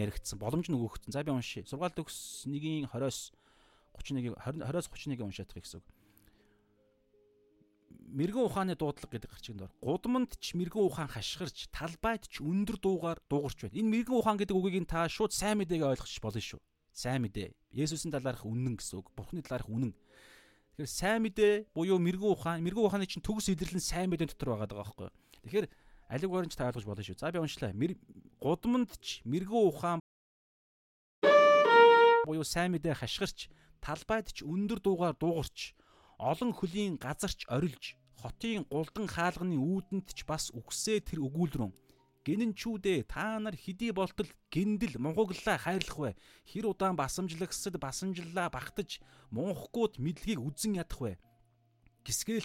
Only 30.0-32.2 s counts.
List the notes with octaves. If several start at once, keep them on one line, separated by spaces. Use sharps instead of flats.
D5
A#4